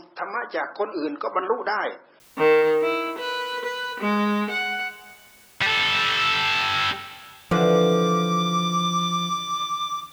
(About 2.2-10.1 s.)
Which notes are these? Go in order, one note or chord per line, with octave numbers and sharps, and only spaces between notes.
D#3
E4
B4
B4
G#3
F#5
G3 A4
D3 E3 F3 D6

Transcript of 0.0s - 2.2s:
ธรรมะจากคนอื่นก็บรรลุได้